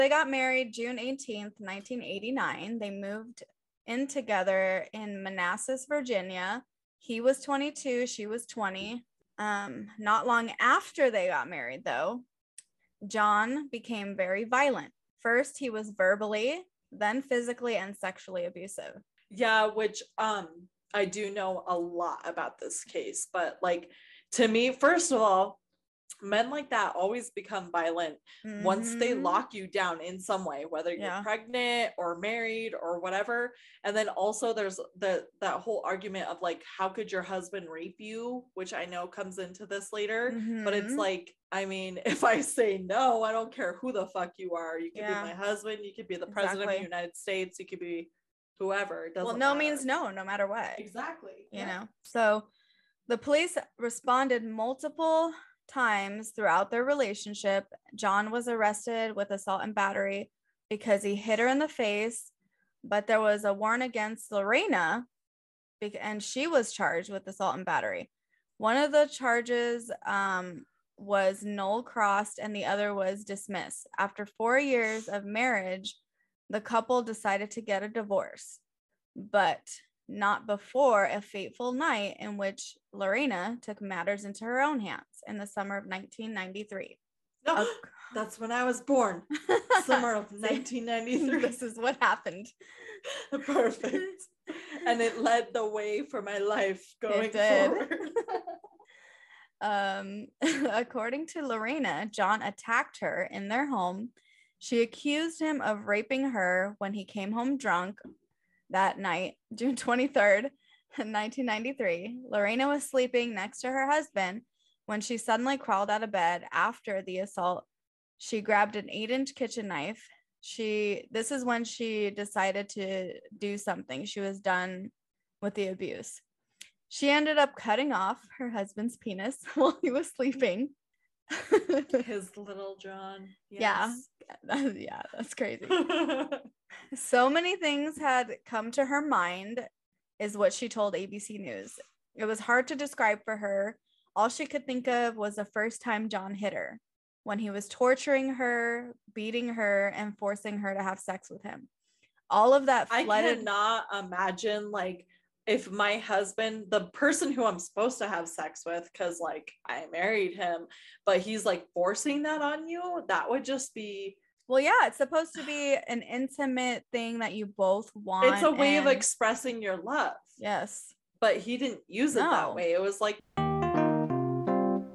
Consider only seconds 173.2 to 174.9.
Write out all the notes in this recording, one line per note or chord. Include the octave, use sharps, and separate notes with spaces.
D#2 G4
F4
D#3 A#3 D#4
C3 F4
G3 C4 F4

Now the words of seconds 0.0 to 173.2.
they got married june 18th 1989 they moved in together in manassas virginia he was 22 she was 20 um not long after they got married though john became very violent. First he was verbally then physically and sexually abusive. Yeah, which um I do know a lot about this case, but like to me, first of all, men like that always become violent once they Mhm. lock you down in some way, whether you're Yeah. pregnant or married or whatever. And then also there's the that whole argument of like, how could your husband rape you, which I know comes into this later. But it's Mhm. like, I mean, if I say no, I don't care who the fuck you are. You could Yeah. be my husband, you could be the president of the United States, you could be whoever. It doesn't well no matter. means no no matter what Exactly. you know so the police responded multiple times throughout their relationship john was arrested with assault and battery because he hit her in the face but there was a warrant against lorena and she was charged with assault and battery. One of the charges um, was nolle prossed and the other was dismissed. After four years of marriage the couple decided to get a divorce but not before a fateful night in which Lorena took matters into her own hands in the summer of 1993. No, that's when I was born. Summer of 1993. this is what happened. Perfect. And it led the way for my life going forward. Um, according to Lorena, John attacked her in their home. She accused him of raping her when he came home drunk that night, June 23rd, 1993. Lorena was sleeping next to her husband when she suddenly crawled out of bed after the assault. She grabbed an eight inch kitchen knife. She, this is when she decided to do something. She was done with the abuse. She ended up cutting off her husband's penis while he was sleeping. His little John. Yeah. Yes. yeah, that's crazy. So many things had come to her mind, is what she told ABC News. It was hard to describe for her. All she could think of was the first time John hit her, when he was torturing her, beating her, and forcing her to have sex with him. All of that I flooded. cannot imagine like if my husband, the person who I'm supposed to have sex with, because like I married him, but he's like forcing that on you, that would just be well, yeah, it's supposed to be an intimate thing that you both want. it's a way of expressing your love. Yes. But he didn't use it No. that way. It was like